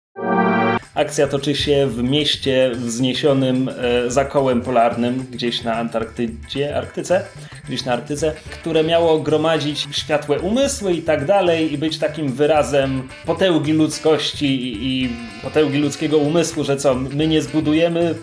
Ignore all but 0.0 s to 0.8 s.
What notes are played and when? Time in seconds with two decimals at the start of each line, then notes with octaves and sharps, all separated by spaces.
0.15 A2 F#3 A#3 G4 G5